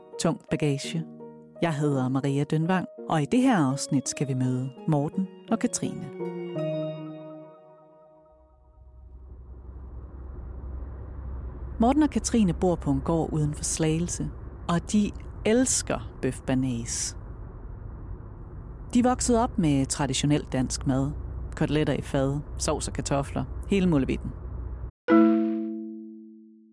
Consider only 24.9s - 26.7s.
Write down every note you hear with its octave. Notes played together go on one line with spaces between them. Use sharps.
A3 E4 B4